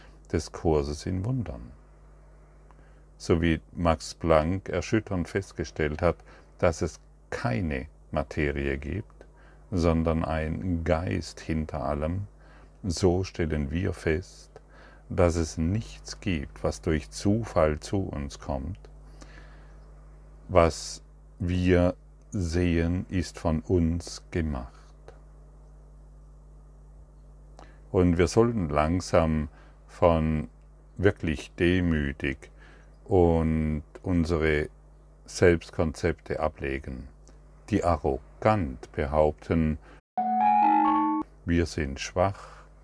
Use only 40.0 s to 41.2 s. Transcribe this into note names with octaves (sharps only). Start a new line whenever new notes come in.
A3 F#5
G#5
D#4 A5
C#6